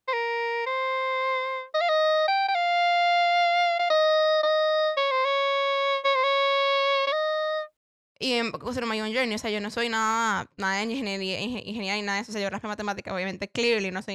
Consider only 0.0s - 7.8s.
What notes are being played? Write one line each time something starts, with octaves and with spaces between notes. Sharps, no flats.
C5
A#4
C5
D#5
F5
D#5
G5
G5
F5
F5
D#5
D#5
C#5
C5
C#5
C#5
C5
C#5
C#5
D#5